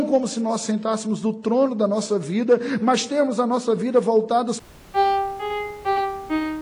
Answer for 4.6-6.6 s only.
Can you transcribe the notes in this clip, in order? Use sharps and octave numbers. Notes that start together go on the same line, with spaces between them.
G4
G#4
G4
D#4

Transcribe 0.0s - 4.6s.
como se nós sentássemos no trono da nossa vida, mas termos a nossa vida voltados